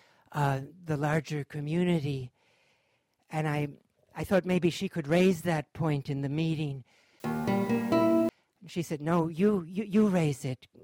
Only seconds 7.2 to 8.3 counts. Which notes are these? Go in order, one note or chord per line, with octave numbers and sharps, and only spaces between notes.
D#2
G3
A#3
E4